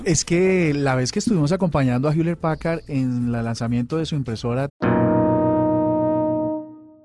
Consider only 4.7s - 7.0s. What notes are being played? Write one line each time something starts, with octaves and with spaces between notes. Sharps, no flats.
B1 F#2 A#2 D#4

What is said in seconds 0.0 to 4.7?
Es que la vez que estuvimos acompañando a Hewlett Packard en el lanzamiento de su impresora